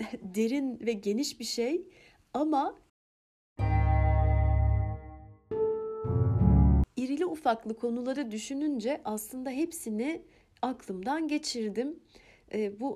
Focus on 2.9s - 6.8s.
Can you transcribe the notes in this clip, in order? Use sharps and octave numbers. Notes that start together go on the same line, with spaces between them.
C#2 G#2 D#3 C4 D#5 G5
A4
G#1 F2 B2
C#2 C#3 F#3 A3